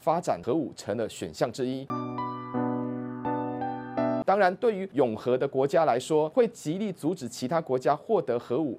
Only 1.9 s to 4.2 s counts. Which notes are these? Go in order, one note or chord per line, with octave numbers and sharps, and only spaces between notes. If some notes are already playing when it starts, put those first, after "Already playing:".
Already playing: B2 B3 D4 D6
B5
B2 B3 D4
B2 B3 D4 A5
G5
B2 B3 D4 E5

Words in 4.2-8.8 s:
当然，对于永核的国家来说，会极力阻止其他国家获得核武。